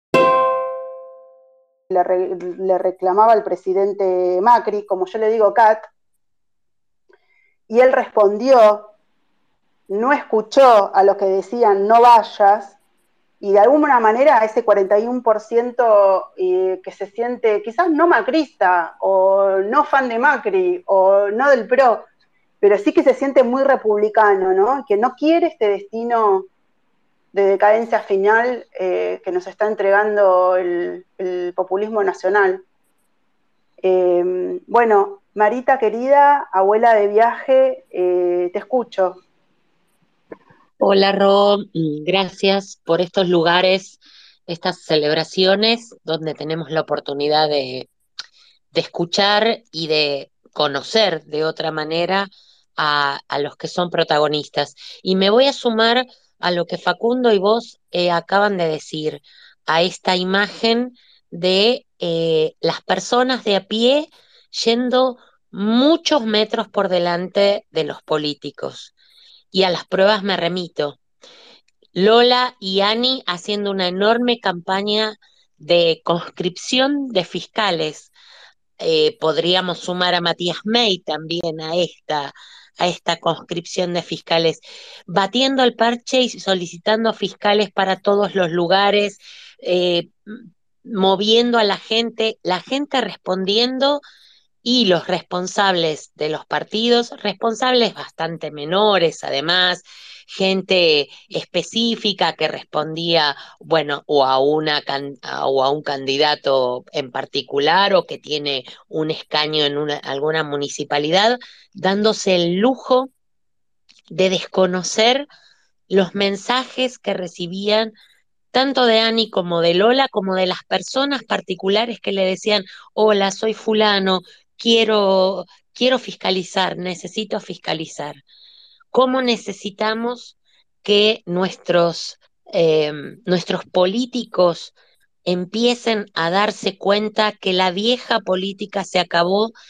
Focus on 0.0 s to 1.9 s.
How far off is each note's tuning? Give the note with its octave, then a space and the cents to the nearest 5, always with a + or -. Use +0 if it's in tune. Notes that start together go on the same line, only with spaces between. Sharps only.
C5 +0 E5 +40 G5 -20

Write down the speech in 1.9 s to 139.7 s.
le, reclamaba el presidente Macri, como yo le digo, Cat, y él respondió, no escuchó a los que decían no vayas, y de alguna manera ese 41% eh, que se siente quizás no macrista o no fan de Macri o no del PRO, pero sí que se siente muy republicano, ¿no? Que no quiere este destino de decadencia final eh, que nos está entregando el, populismo nacional. Eh, bueno, Marita querida, abuela de viaje, te escucho. Hola, Ro, mm, gracias por estos lugares, estas celebraciones donde tenemos la oportunidad de, escuchar y de conocer de otra manera a, los que son protagonistas. Y me voy a sumar a lo que Facundo y vos eh, acaban de decir, a esta imagen de eh, las personas de a pie yendo muchos metros por delante de los políticos y a las pruebas me remito. Lola y Ani haciendo una enorme campaña de conscripción de fiscales. Eh, podríamos sumar a Matías May también a esta, a esta conscripción de fiscales, batiendo el parche y solicitando fiscales para todos los lugares, eh, moviendo a la gente, la gente respondiendo y los responsables de los partidos, responsables bastante menores además, gente específica que respondía, bueno, o a, una, o a un candidato en particular o que tiene un escaño en una, alguna municipalidad, dándose el lujo de desconocer los mensajes que recibían tanto de Ani como de Lola, como de las personas particulares que le decían, hola, soy fulano, quiero, quiero fiscalizar, necesito fiscalizar cómo necesitamos que nuestros, eh, nuestros políticos empiecen a darse cuenta que la vieja política se acabó